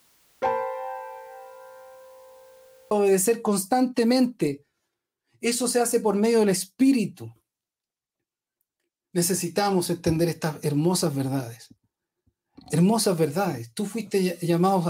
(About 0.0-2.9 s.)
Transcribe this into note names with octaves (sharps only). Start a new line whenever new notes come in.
A#4 C5 G5 A5 B5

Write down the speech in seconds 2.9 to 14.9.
obedecer constantemente. Eso se hace por medio del Espíritu. Necesitamos entender estas hermosas verdades. Hermosas verdades. Tú fuiste llamado